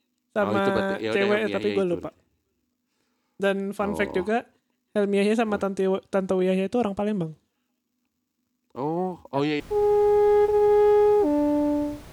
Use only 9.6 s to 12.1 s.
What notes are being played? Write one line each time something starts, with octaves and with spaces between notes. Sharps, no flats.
G#4
G#4
D4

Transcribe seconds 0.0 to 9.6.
Sama Oh, itu berarti- ya cewek Helmi tapi gue lupa. Dan fun fact Oh. juga Helmi Yahya sama Tante Tante Yahya itu orang Palembang. Oh, oh iya